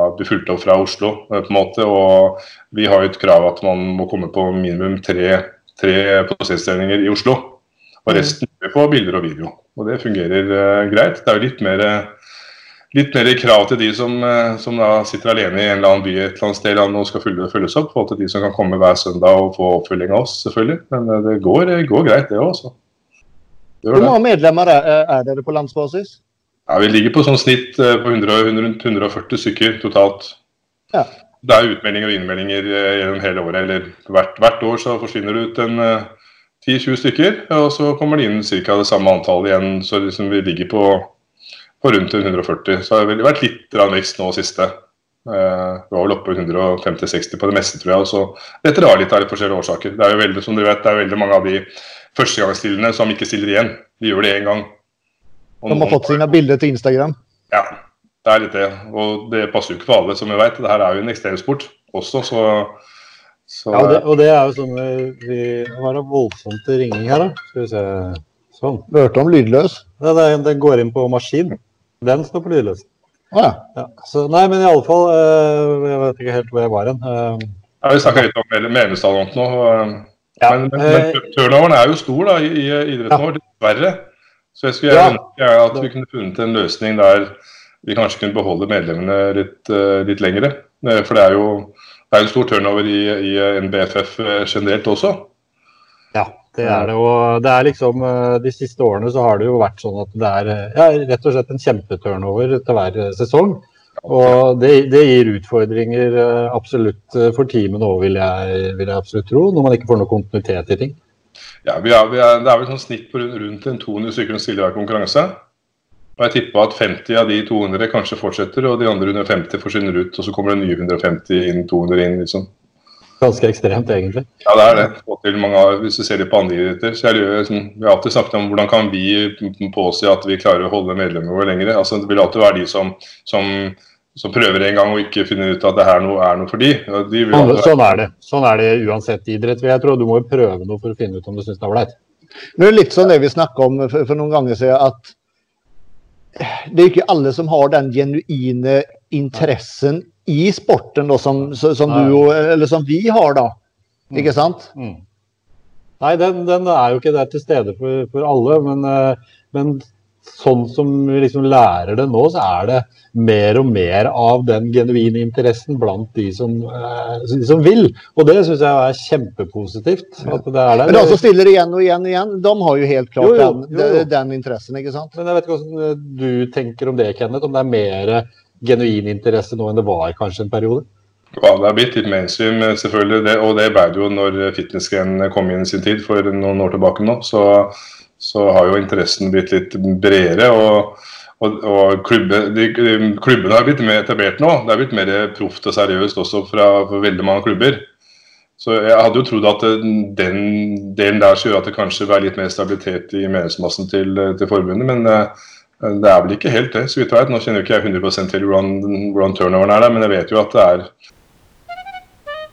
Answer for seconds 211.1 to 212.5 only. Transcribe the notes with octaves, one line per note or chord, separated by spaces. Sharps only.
F5
F#5
G5
F#5
D5
D#5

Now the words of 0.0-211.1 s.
blir fulgt opp fra Oslo. Eh, på en måte, Og vi har jo et krav at man må komme på minimum tre, tre prosessdelninger i Oslo. Og resten resten er på bilder og video. Og det fungerer uh, greit. Det er jo litt mer, litt mer krav til de som, eh, som sitter alene i en eller annen by et eller annet sted og skal følges opp. Og til de som kan komme hver søndag og få oppfølging av oss, selvfølgelig. Men eh, det går, det går greit, det òg. Hvor mange medlemmer er, er dere på landsbasis? Ja, Vi ligger på sånn snitt eh, på 100, 100, 140 stykker totalt. Ja. Det er utmeldinger og innmeldinger eh, gjennom hele året. eller hvert, hvert, år så forsvinner det ut en 10-20 eh, stykker, og så kommer det inn ca. det samme antallet igjen. Så liksom vi ligger på, på rundt 140. Så det har vært litt vekst nå siste. Det var vel oppe på 150-60 på det meste, tror jeg. og så Dette drar litt av litt forskjellige årsaker. Det er jo veldig, som dere vet, det er veldig mange av de førstegangsstillende som ikke stiller igjen. De gjør det én gang. Og De har fått sine bilder til Instagram? Ja, det er litt det. Og det passer jo ikke for alle, som vi vet. her er jo en ekstremsport også, så, så Ja, det, og det er jo sånn Vi har en voldsomt ringing her, da. Skal vi se. Sånn. Du hørte om lydløs? Ja, den, den går inn på maskin. Den står på lydløs. Ah, ja. ja. Så, nei, men i alle fall øh, Jeg vet ikke helt hvor jeg var hen. Uh, ja, vi snakka litt om medlemstallene nå. Uh, ja, men, men, men turnoveren er jo stor da, i, i idretten vår, dessverre. Så jeg skulle gjerne ønske at vi kunne funnet en løsning der vi kanskje kunne beholde medlemmene litt, uh, litt lengre. Eh, for det er jo det er en stor turnover i, i NBFF eh, generelt også. Ja, det er det. Og det er liksom de siste årene så har det jo vært sånn at det er ja, rett og slett en kjempeturnover til hver sesong. Og det, det, gir utfordringer absolutt for teamet nå, vil jeg, vil jeg absolutt tro. Når man ikke får noe kontinuitet i ting. Ja, vi er, vi er, Det er vel sånn snitt på rundt en 200 stykker som stiller hver konkurranse. Og jeg tipper at 50 av de 200 kanskje fortsetter, og de andre 150 forsvinner ut. Og så kommer det nye 150 inn, 200 inn, liksom. Ganske ekstremt, egentlig. Ja, det er det. Og til mange, hvis du ser det på andre idretter. Så er det jo, liksom, vi har alltid snakket om hvordan kan vi påse at vi klarer å holde medlemmene våre lenger. Altså, det vil alltid være de som, som som prøver en gang og ikke finner ut at det her noe er noe for de. de sånn, sånn, er det. Sånn er det uansett idrett. Jeg tror du må prøve noe for å finne ut om du syns det er ålreit. Det er litt sånn det vi snakka om for, for, noen ganger siden, at det er ikke alle som har den genuine interessen i sporten da, som, som, du, eller som vi har, da. Mm. Ikke sant? Mm. Nei, den, den, er jo ikke der til stede for, for alle, men, eh, men sånn som vi liksom lærer det nå, så er det mer og mer av den genuine interessen blant de som, eh, de som vil. Og det syns jeg er kjempepositivt. at det er der. Men de som stiller igjen og igjen og igjen, de har jo helt klart jo, jo, jo, den, den, interessen, ikke sant? Men jeg vet ikke hvordan du tenker om det, Kenneth. Om det er mer genuin interesse nå enn det var kanskje en periode? Ja, Det har blitt litt mainstream, selvfølgelig. Det, og det ble det jo når fitnessgrenene kom inn i sin tid for noen år tilbake nå. Så så har jo interessen blitt litt bredere. og, og, og klubbe, de, Klubbene har blitt mer etablert nå. Det er blitt mer proft og seriøst også fra veldig mange klubber. Så jeg hadde jo trodd at den delen der skulle gjøre at det kanskje var litt mer stabilitet i medlemsmassen til, til forbundet, men uh, det er vel ikke helt det, så vidt jeg vet. Nå kjenner jo ikke jeg 100% til hvordan, hvordan, turnoveren er der, men jeg vet jo at det er